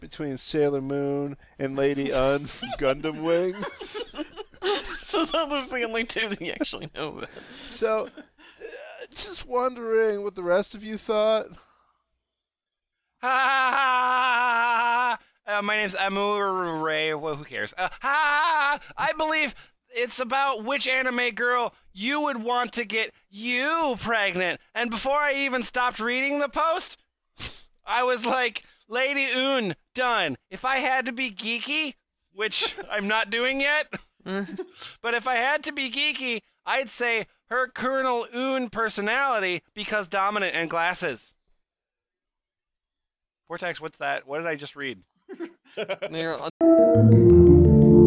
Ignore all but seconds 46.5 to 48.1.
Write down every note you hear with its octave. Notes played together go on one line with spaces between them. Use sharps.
E4
A#3
A2
F3
E2
D3
A3
F3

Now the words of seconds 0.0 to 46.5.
between Sailor Moon and Lady Une from Gundam Wing. so those are the only two that you actually know about. So, uh, just wondering what the rest of you thought. Ha uh, My name's Amure. Well, who cares? Uh, ha! I believe it's about which anime girl you would want to get you pregnant. And before I even stopped reading the post, I was like, Lady Une, done. If I had to be geeky, which I'm not doing yet, but if I had to be geeky, I'd say her Colonel Une personality because dominant and glasses. Vortex, what's that? What did I just read? They're,